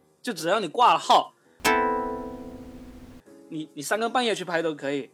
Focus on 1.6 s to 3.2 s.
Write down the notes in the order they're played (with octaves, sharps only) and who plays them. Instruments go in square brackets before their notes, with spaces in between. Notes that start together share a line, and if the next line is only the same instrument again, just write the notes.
[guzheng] B3 C4 E4 A4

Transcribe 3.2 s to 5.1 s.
你你三更半夜去拍都可以。